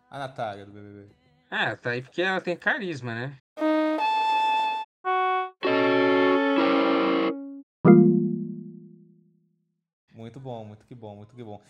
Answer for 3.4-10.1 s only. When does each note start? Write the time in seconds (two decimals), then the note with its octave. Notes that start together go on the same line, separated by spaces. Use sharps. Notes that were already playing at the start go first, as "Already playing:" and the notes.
3.59 D#4
4.01 A5
5.05 F#4
5.65 C#4 F#4 A4 D#5
6.58 G3 E4 A#4 C5
7.85 E3 G3 G#3 A#3 F4